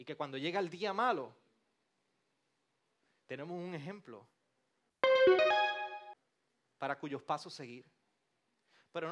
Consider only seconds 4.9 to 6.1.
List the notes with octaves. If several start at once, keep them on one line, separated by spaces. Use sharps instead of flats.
C5
C5
F#4
D#5
G#5